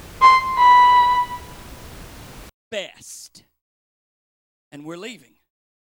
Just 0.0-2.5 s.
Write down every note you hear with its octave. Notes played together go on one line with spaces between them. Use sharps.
C6
B5